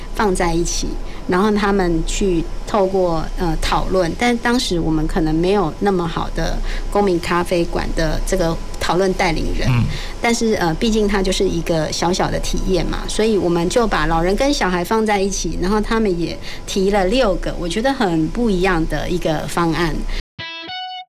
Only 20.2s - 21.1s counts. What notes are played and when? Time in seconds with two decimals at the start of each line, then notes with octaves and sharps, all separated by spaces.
20.39 E4
20.69 F#5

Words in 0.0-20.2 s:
放在一起。然后他们去透过呃讨论，但当时我们可能没有那么好的公民咖啡馆的这个讨论带领人，但是呃毕竟它就是一个小小的体验嘛，所以我们就把老人跟小孩放在一起，然后他们也提了六个我觉得很不一样的一个方案。